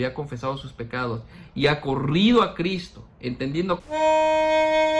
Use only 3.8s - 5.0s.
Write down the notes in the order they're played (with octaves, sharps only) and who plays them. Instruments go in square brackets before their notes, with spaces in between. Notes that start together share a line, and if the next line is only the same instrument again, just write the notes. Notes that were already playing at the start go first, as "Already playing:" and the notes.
[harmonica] D#4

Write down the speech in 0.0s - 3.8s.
ha confesado sus pecados y ha corrido a Cristo, entendiendo